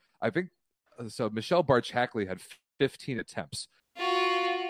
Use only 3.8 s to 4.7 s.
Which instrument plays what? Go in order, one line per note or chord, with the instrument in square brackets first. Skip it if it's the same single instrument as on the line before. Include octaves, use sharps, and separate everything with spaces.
[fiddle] F4 F#4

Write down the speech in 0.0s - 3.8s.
I think, uh, so Michelle Bartsch-Hackley had 15 attempts.